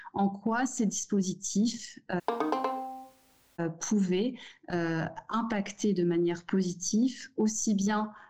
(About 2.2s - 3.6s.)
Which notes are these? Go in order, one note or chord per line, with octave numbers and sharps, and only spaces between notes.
A#3
D#3
C4
C4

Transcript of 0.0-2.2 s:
En quoi ces dispositifs